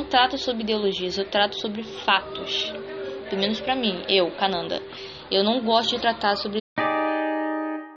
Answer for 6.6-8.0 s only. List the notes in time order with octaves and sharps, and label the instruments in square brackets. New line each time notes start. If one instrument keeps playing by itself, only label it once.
[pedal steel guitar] D#4 G4 G#4 D5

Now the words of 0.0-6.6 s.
trato sobre ideologias, eu trato sobre fatos. Pelo menos para mim, eu, Cananda. Eu não gosto de tratar sobre